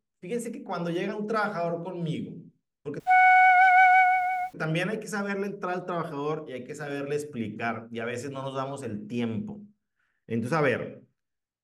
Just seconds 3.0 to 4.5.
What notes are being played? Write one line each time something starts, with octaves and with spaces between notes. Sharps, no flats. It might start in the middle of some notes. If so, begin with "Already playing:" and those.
F#5